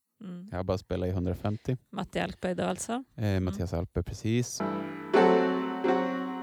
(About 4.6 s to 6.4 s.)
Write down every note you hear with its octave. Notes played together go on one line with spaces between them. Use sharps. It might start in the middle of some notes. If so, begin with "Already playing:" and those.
Already playing: G2 E3 A3 E4
F#3 A3 C4 F#4 A4
F#3 C4 F#4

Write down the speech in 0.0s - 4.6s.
Mm. Jag har bara spelat i 150. Matti Alkberg då alltså. Eh, Mattias Alper precis.